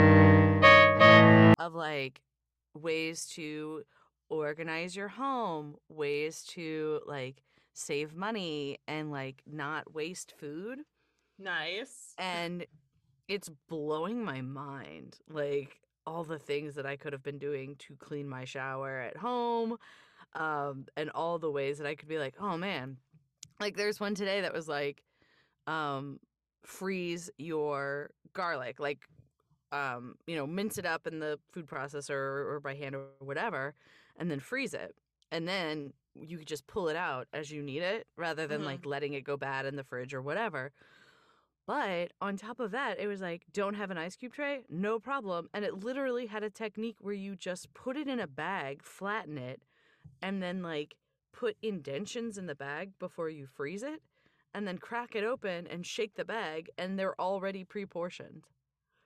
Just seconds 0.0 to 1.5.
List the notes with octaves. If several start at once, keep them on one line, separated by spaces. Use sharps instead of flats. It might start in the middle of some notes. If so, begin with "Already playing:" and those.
Already playing: G2 D#3
C#5 D#5
A2 E3 C#5 D#5